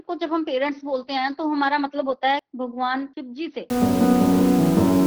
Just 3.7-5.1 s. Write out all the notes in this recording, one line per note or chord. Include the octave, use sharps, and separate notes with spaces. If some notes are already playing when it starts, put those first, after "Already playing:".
Already playing: B3
F#2
B3
F#2
B3
E3
F#2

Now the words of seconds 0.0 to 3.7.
को जब हम पेरेंट्स बोलते हैं तो हमारा मतलब होता है भगवान शिव जी से